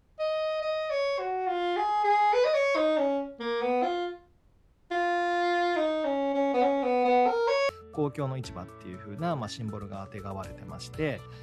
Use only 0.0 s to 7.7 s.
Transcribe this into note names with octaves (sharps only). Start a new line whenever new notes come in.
D#5
D#5
C#5
F#4
F4
G#4
G#4
B4
D#5
C#5
D#4
C#4
A#3
B3
F4
F4
D#4
C#4
C#4
B3
C#4
B3
B3
A#4
C#5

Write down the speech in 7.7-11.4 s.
公共の市場っていう風な、まあ、シンボルがあてがわれてまして、